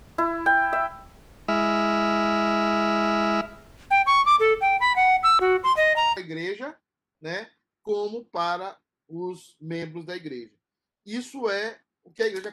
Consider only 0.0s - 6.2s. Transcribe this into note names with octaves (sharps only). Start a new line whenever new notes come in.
E4
G5
E5
G#3 E4 E5 F6
G5
C#6
D6
A4
G5
B5
F#5
E6
F#4
C6
D#5
A#5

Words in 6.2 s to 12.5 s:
a igreja, né, como para os membros da igreja. Isso é o que a Igreja